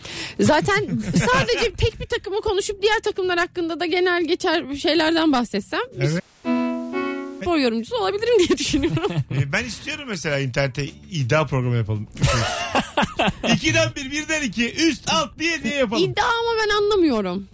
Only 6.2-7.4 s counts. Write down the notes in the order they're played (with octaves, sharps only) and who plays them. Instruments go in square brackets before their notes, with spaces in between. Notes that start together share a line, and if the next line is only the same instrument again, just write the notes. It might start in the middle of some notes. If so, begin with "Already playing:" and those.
[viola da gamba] B3 E4
C#4 F#4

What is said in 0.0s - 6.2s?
Zaten sadece tek bir takımı konuşup diğer takımlar hakkında da genel geçer şeylerden bahsetsem bir Evet.